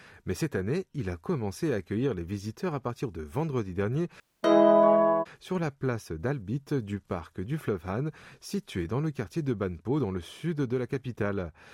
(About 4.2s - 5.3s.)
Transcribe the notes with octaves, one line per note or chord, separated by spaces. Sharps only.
E3 G#3 E4 B4 D#5
G#4 B4 C#5